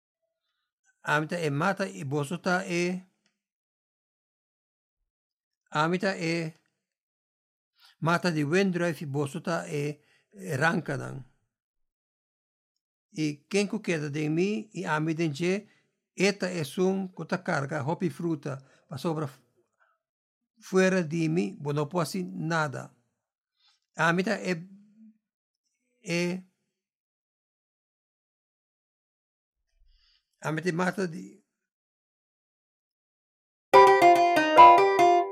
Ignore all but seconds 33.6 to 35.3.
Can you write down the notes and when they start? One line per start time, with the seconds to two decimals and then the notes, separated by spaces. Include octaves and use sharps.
33.73 G4 C5 G5 B5
33.87 G4
34.02 F4
34.15 F4
34.36 D#4
34.56 F4 B4 D5 G5 B5
34.78 G4
34.99 F4